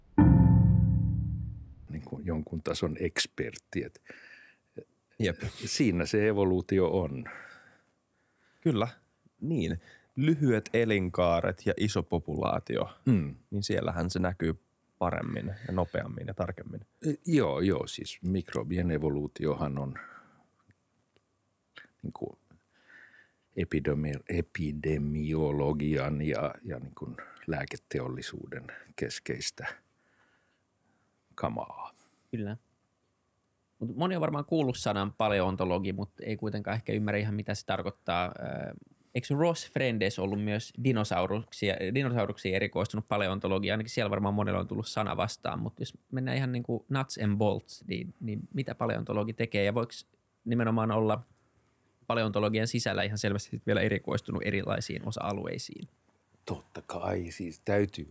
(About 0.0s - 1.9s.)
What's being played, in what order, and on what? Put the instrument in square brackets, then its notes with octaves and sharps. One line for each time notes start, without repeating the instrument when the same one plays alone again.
[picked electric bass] D1 C2 F2 D4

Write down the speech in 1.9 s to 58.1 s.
niin kuin jonkun tason ekspertti. Et Jep. Siinä se evoluutio on. Kyllä, niin. Lyhyet elinkaaret ja iso populaatio, mm. niin siellähän se näkyy paremmin ja nopeammin ja tarkemmin. Joo, joo, siis mikrobien evoluutiohan on niin kuin epidemi- epidemiologian ja, ja niin kuin lääketeollisuuden keskeistä kamaa. Kyllä. Mut moni on varmaan kuullut sanan paleontologi, mutta ei kuitenkaan ehkä ymmärrä ihan mitä se tarkoittaa. Eikö Ross Frendes ollut myös dinosauruksia, dinosauruksia erikoistunut paleontologia? Ainakin siellä varmaan monella on tullut sana vastaan, mutta jos mennään ihan niin kuin nuts and bolts, niin, niin mitä paleontologi tekee ja voiko nimenomaan olla– paleontologian sisällä ihan selvästi vielä erikoistunut erilaisiin osa-alueisiin. Totta kai, siis täytyy